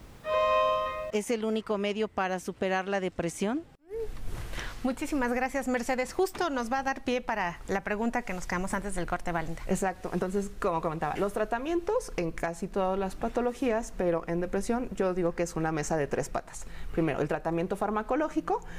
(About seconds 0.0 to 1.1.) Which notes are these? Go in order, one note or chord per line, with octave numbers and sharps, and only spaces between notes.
C5 D#5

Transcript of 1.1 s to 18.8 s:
es el único medio para superar la depresión? Muchísimas gracias, Mercedes. Justo nos va a dar pie para la pregunta que nos quedamos antes del corte, Valinda. Exacto. Entonces, como comentaba, los tratamientos en casi todas las patologías, pero en depresión yo digo que es una mesa de tres patas. Primero, el tratamiento farmacológico,